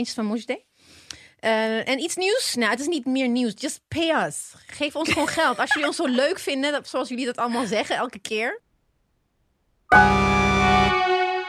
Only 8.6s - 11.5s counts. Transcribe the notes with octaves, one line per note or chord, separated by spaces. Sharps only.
G#1 C#2 G3 F#5 G#5 D6 D#6
F#4